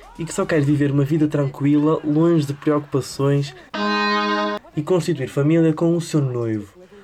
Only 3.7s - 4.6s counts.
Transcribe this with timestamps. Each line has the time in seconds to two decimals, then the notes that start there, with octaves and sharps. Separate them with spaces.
3.75 G#3 D#4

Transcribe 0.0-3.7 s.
e que só quer viver uma vida tranquila, longe de preocupações